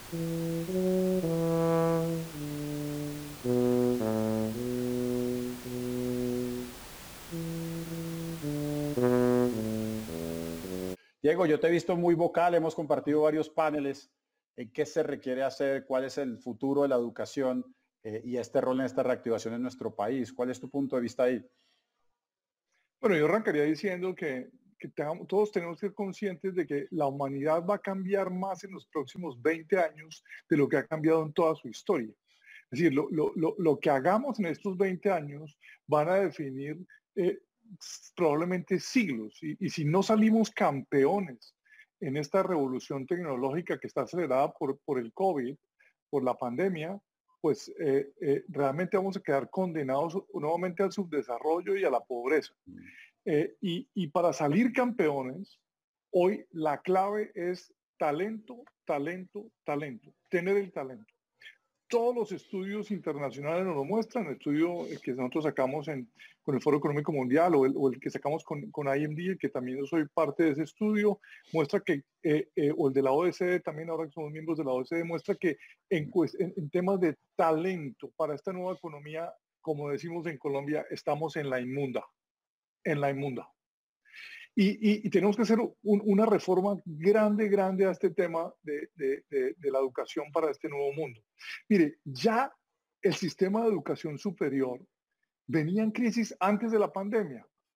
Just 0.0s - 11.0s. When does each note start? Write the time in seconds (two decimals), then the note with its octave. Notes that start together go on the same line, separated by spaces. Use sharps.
0.12 E3
0.68 F#3
1.23 E3
2.34 D3
3.45 B2
4.00 A2
4.55 B2
5.65 B2
7.32 E3
7.86 E3
8.43 D3
8.97 B2
9.52 A2
10.08 E2
10.64 F#2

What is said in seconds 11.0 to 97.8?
Diego, yo te he visto muy vocal, hemos compartido varios paneles en qué se requiere hacer, cuál es el futuro de la educación eh, y este rol en esta reactivación en nuestro país. ¿Cuál es tu punto de vista ahí? Bueno, yo arrancaría diciendo que, que todos tenemos que ser conscientes de que la humanidad va a cambiar más en los próximos 20 años de lo que ha cambiado en toda su historia. Es decir, lo, que hagamos en estos 20 años van a definir eh, probablemente siglos. Y, si no salimos campeones en esta revolución tecnológica que está acelerada por, por el COVID, por la pandemia, pues eh, eh, realmente vamos a quedar condenados nuevamente al subdesarrollo y a la pobreza. Mm. y, y para salir campeones, hoy la clave es talento, talento, talento, tener el talento todos los estudios internacionales nos lo muestran, el estudio que nosotros sacamos con el Foro Económico Mundial o el, que sacamos con, con, IMD, que también soy parte de ese estudio, muestra que, eh, eh, o el de la OECD también, ahora que somos miembros de la OECD, muestra que en, en temas de talento para esta nueva economía, como decimos en Colombia, estamos en la inmunda, en la inmunda. Y, tenemos que hacer una reforma grande, grande a este tema de, la educación para este nuevo mundo. Mire, ya el sistema de educación superior venía en crisis antes de la pandemia,